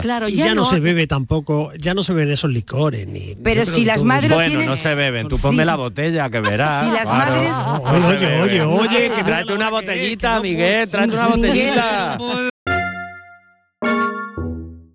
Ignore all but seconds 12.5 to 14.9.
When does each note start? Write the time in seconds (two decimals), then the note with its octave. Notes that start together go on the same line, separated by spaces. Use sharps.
12.67 F#2 F5 F6 A6 C7
13.82 G#3 A#3 C#6 F6 A6
14.37 E2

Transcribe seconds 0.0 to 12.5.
claro, Y ya, ya no se bebe tampoco, ya no se ven esos licores ni. Pero si las madres Bueno, tienen- no se beben. Tú Sí. ponme la botella que verás. Si las claro. madres- Oye, oye, oye, oye, que Tráete una botellita, Miguel, tráete una botellita.